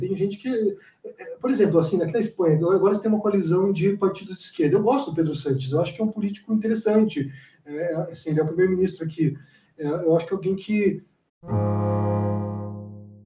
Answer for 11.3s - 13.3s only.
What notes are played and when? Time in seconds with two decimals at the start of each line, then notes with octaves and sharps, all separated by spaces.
11.46 G#2 F3